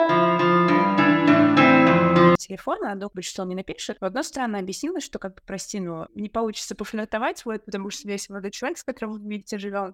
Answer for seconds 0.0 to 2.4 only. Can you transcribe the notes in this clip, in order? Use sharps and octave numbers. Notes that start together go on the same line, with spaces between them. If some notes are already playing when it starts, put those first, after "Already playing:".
Already playing: E4
F3
F3
G2
E3 D4
A2 D4
E3 C4
F2
F3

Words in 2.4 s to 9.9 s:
телефона, надо быть, что он мне напишет. В одной стороне объяснила, что, как бы, прости, ну, не получится пофлиртовать, вот, потому что весь молодой человек, с которым вы вместе живем.